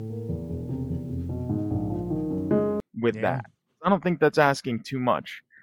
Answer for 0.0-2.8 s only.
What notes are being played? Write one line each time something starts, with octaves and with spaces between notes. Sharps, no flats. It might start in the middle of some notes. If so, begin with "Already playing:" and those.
Already playing: A2
A#3
E2
E1
C3
E2
F1
B2
G#2
A#1
F3
D#3
F#2
G#3